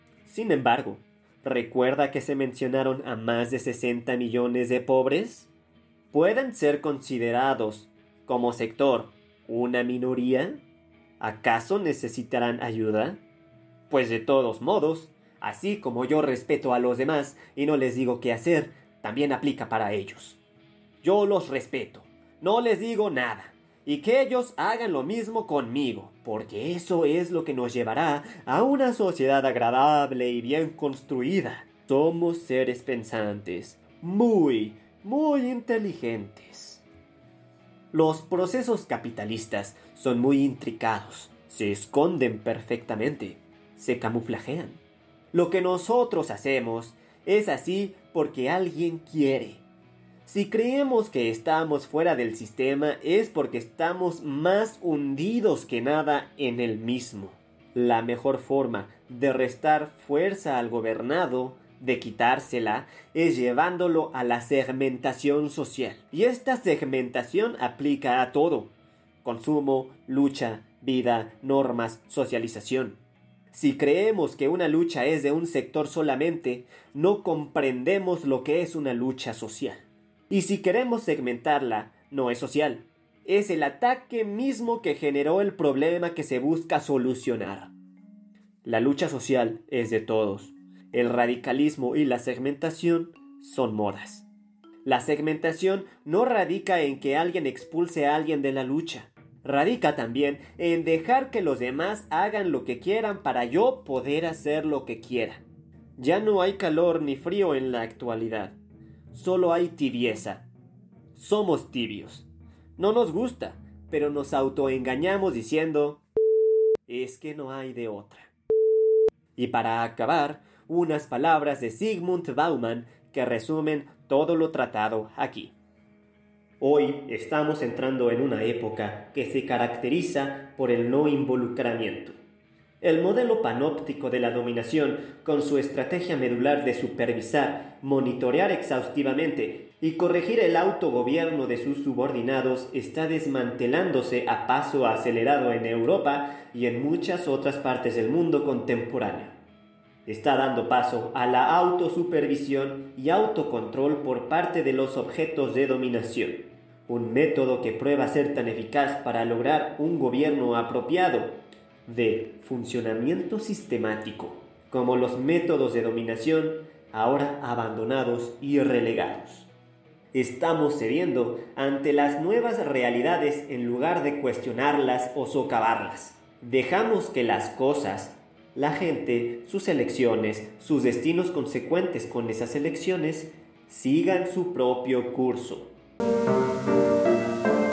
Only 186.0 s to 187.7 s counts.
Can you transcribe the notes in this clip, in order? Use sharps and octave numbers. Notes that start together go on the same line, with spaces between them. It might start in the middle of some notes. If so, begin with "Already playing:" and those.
Already playing: G3 A#3
C3
G3 A#3 D4
A#2 E5
A3 D4 C5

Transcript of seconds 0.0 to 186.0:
Sin embargo, ¿recuerda que se mencionaron a más de 60 millones de pobres? Pueden ser considerados como sector una minoría? ¿Acaso necesitarán ayuda? Pues de todos modos, así como yo respeto a los demás y no les digo qué hacer, también aplica para ellos. Yo los respeto, no les digo nada, y que ellos hagan lo mismo conmigo, porque eso es lo que nos llevará a una sociedad agradable y bien construida. Somos seres pensantes, muy, muy inteligentes. Los procesos capitalistas son muy intricados, se esconden perfectamente, se camuflajean. Lo que nosotros hacemos es así porque alguien quiere. Si creemos que estamos fuera del sistema es porque estamos más hundidos que nada en el mismo. La mejor forma de restar fuerza al gobernado de quitársela es llevándolo a la segmentación social. Y esta segmentación aplica a todo. Consumo, lucha, vida, normas, socialización. Si creemos que una lucha es de un sector solamente, no comprendemos lo que es una lucha social. Y si queremos segmentarla, no es social. Es el ataque mismo que generó el problema que se busca solucionar. La lucha social es de todos el radicalismo y la segmentación son modas. La segmentación no radica en que alguien expulse a alguien de la lucha. Radica también en dejar que los demás hagan lo que quieran para yo poder hacer lo que quiera. Ya no hay calor ni frío en la actualidad. Solo hay tibieza. Somos tibios. No nos gusta, pero nos autoengañamos diciendo es que no hay de otra. Y para acabar, unas palabras de Sigmund Bauman que resumen todo lo tratado aquí. Hoy estamos entrando en una época que se caracteriza por el no involucramiento. El modelo panóptico de la dominación, con su estrategia medular de supervisar, monitorear exhaustivamente y corregir el autogobierno de sus subordinados, está desmantelándose a paso acelerado en Europa y en muchas otras partes del mundo contemporáneo. Está dando paso a la autosupervisión y autocontrol por parte de los objetos de dominación, un método que prueba ser tan eficaz para lograr un gobierno apropiado de funcionamiento sistemático, como los métodos de dominación ahora abandonados y relegados. Estamos cediendo ante las nuevas realidades en lugar de cuestionarlas o socavarlas. Dejamos que las cosas la gente, sus elecciones, sus destinos consecuentes con esas elecciones, sigan su propio curso.